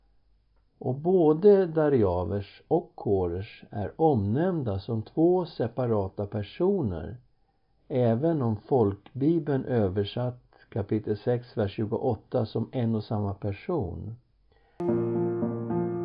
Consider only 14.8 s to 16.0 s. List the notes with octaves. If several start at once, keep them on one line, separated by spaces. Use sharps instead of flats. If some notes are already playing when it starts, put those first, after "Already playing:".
Already playing: F3
A#2
F3
A#2
F3